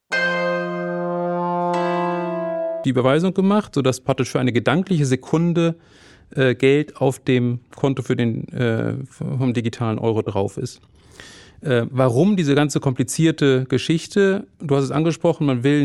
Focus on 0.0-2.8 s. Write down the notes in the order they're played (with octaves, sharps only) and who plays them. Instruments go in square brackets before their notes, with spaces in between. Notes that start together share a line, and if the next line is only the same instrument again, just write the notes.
[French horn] F3 [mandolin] C5 D#5
[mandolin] E4